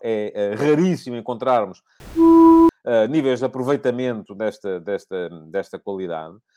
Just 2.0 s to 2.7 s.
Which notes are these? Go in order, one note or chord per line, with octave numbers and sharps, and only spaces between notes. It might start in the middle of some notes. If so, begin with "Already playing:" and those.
E4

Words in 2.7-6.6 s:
uh, níveis de aproveitamento desta, desta, desta qualidade.